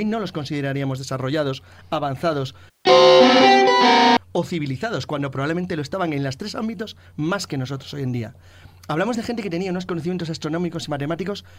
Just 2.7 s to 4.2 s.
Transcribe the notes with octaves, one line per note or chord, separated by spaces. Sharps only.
F#4 C5
B3 C4
G4
B4
B3 A#4